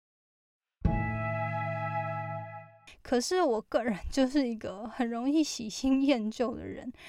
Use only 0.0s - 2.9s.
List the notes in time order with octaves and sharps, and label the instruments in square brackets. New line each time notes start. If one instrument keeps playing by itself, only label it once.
[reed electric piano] A2 [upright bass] D#3 [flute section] E5 G#5